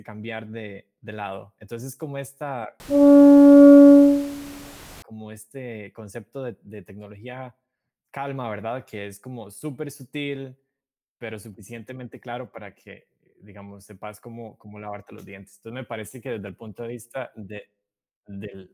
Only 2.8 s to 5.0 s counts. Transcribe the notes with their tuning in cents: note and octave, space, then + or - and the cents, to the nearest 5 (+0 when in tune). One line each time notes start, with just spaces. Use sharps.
C#4 +40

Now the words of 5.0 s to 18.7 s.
como este concepto de, tecnología calma, ¿verdad? Que es como súper sutil, pero suficientemente claro para que, digamos, sepas cómo, cómo lavarte los dientes. Entonces, me parece que desde el punto de vista de, del